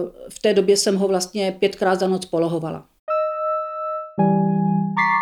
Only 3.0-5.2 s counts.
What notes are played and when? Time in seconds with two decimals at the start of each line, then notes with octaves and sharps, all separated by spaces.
3.08 D#5 E6
4.18 E3 G3 G#5
4.97 A#5 C#6 D6 A6 B6 C7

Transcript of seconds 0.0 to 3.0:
v té době jsem ho vlastně pětkrát za noc polohovala.